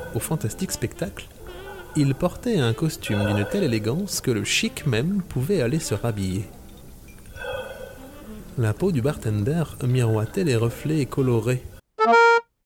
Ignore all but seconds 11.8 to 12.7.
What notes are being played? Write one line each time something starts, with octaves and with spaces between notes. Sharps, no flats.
A4
A#3
A#4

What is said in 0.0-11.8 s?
au fantastique spectacle, il portait un costume d'une telle élégance que le chic même pouvait aller se rhabiller. La peau du bartender miroitait les reflets colorés